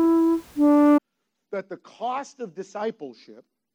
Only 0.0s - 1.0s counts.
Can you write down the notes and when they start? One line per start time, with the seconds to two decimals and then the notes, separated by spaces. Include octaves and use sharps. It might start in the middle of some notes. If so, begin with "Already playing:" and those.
Already playing: E4
0.57 D4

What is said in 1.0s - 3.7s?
that the cost of discipleship